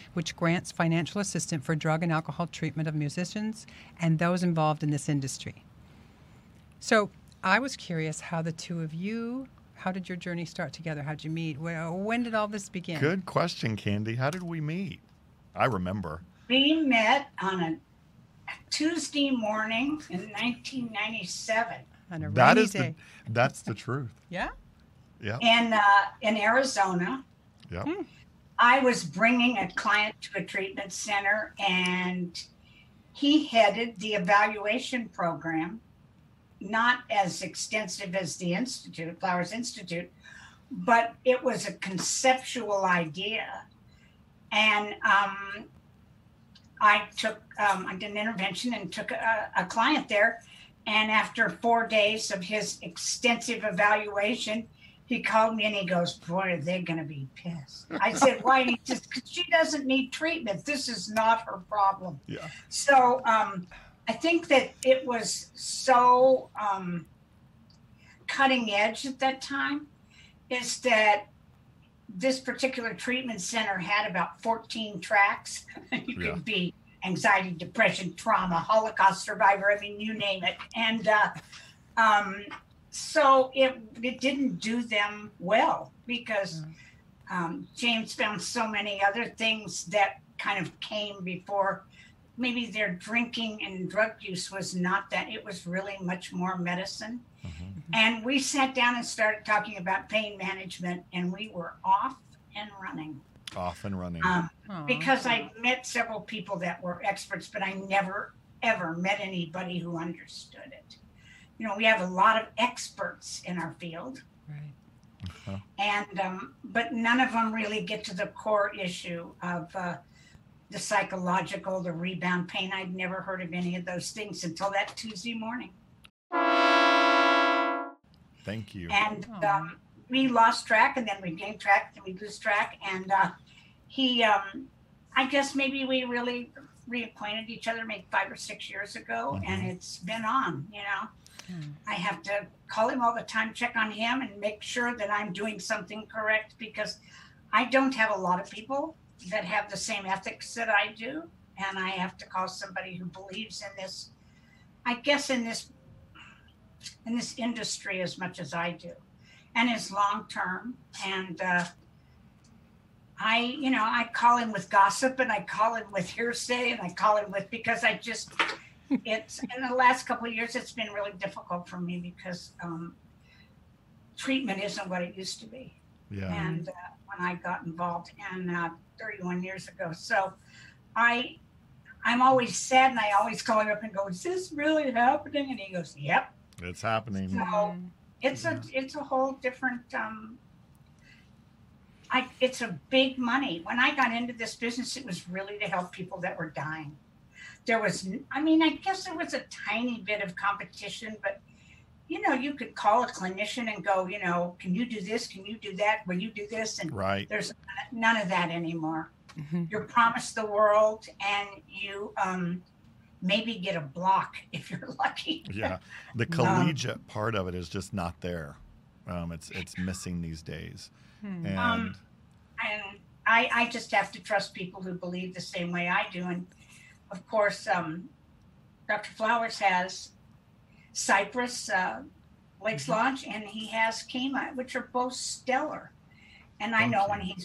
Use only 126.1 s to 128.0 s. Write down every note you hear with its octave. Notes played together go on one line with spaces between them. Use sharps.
C#4 D4 E4 F4 B4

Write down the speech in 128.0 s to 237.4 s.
Thank you. and Aw. um, we lost track, and then we gained track, and we lose track, and uh, he, um, I guess maybe we really reacquainted each other maybe five or six years ago, and Mhm. it's been on. You know, Hmm. I have to call him all the time, check on him, and make sure that I'm doing something correct because I don't have a lot of people that have the same ethics that I do, and I have to call somebody who believes in this. I guess in this in this industry as much as I do, and is long term. And uh, I, you know, I call him with gossip, and I call him with hearsay, and I call him with because I just it's in the last couple of years it's been really difficult for me because um, treatment isn't what it used to be yeah. and uh, when I got involved and uh, 31 years ago. So I I'm always sad and I always call him up and go, Is this really happening? And he goes, Yep. It's happening. So it's a it's a whole different um I it's a big money. When I got into this business, it was really to help people that were dying. There was I mean, I guess there was a tiny bit of competition, but you know, you could call a clinician and go, you know, can you do this? Can you do that? Will you do this? And Right. there's none of that anymore. Mhm. You're promised the world and you um maybe get a block if you're lucky. Yeah. The collegiate part of it is just not there. Um, it's it's missing these days. Hmm. And Um, and I, I just have to trust people who believe the same way I do. And of course, um, Dr. Flowers has Cypress uh, Lakes Lodge, and he has Kema, which are both stellar. And I Thank know you. when he's